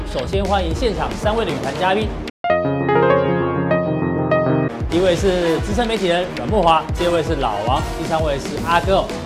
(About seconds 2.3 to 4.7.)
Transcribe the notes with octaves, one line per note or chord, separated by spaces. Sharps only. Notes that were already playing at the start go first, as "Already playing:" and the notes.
F5
F2 D#5
C#3 F3
F2
G#4
C#3 F3 A#4
C5
F2 C#5
C#3 F3
F2
C#3 F3
F2 D#5
C3 D#3
F2
C3 D#3
F2 D#5
C3 D#3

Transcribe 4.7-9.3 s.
第一位是资深媒体人阮慕驊，第二位是老王，第三位是阿哥。